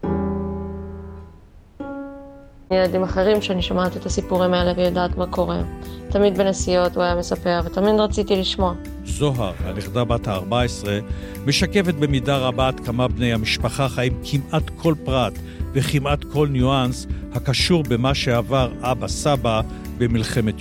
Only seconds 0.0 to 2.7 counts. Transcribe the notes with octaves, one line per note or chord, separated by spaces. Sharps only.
E2 G3 C#4
C#4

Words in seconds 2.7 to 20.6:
ילדים אחרים, שאני שומעת את הסיפורים האלה ויודעת מה קורה. תמיד בנסיעות הוא היה מספר, ותמיד רציתי לשמוע. זוהר, הנכדה בת ה-14, משקפת במידה רבה עד כמה בני המשפחה חיים כמעט כל פרט וכמעט כל ניואנס הקשור במה שעבר אבא-סבא במלחמת